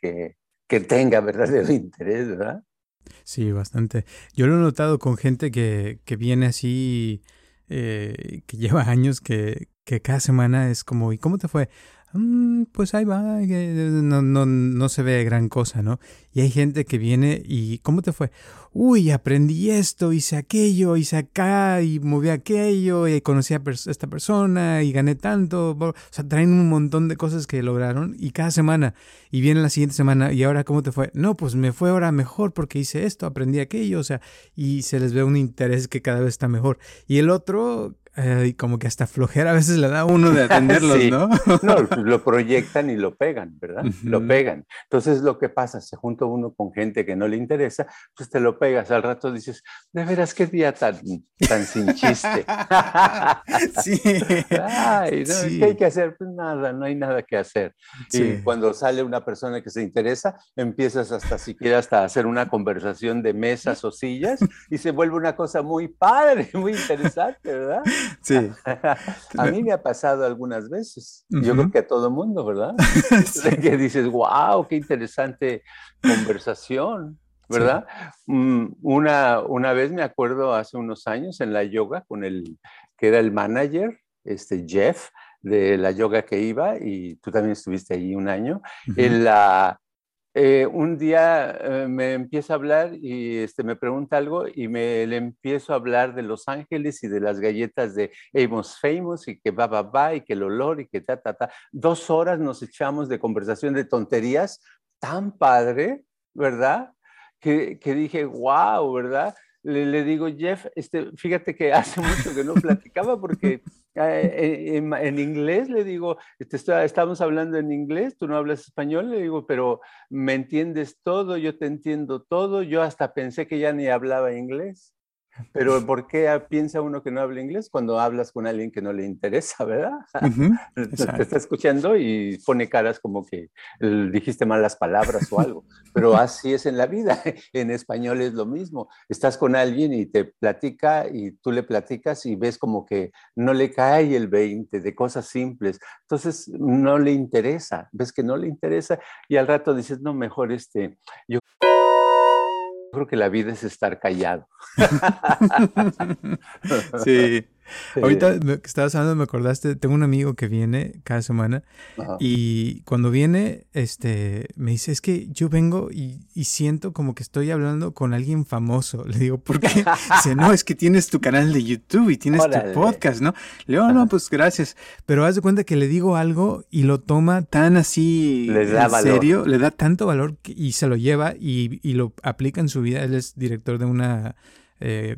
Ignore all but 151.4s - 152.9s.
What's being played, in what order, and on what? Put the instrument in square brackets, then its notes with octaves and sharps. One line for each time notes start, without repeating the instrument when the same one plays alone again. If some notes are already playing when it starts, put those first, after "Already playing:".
[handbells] F#4 C#5 [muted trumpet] B4 [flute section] D#5 [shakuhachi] A#5